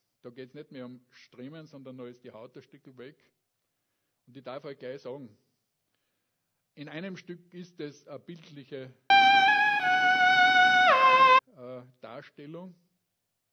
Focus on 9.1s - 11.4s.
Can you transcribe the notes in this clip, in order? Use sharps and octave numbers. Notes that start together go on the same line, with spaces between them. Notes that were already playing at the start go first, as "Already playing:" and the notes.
Already playing: G5
G#5
F#5
C5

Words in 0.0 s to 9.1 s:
Da geht es nicht mehr um Striemen, sondern da ist die Haut ein Stück weg. Und ich darf euch gleich sagen, in einem Stück ist es eine bildliche